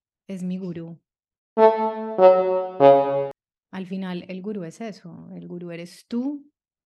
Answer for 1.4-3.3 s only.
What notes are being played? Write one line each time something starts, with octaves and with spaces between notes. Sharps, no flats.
A3
F#3
C#3